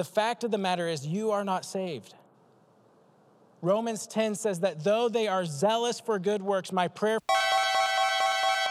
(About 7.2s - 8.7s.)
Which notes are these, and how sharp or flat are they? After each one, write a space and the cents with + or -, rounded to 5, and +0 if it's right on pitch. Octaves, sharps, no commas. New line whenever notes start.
E5 +0 G5 -40 C#6 -20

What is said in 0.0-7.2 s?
fact of the matter is you are not saved. Romans 10 says that though they are zealous for good works, my prayer